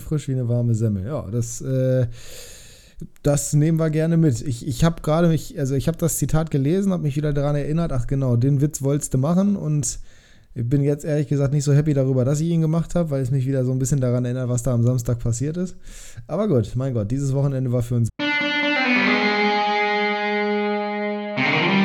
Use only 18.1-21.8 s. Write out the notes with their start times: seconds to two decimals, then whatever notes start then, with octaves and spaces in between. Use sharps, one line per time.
18.20 D4
18.41 D4
18.63 D4
18.76 C4
18.85 B3
18.96 G3
19.07 G#3
21.37 C3
21.45 D3
21.53 D#3
21.60 F3
21.68 G3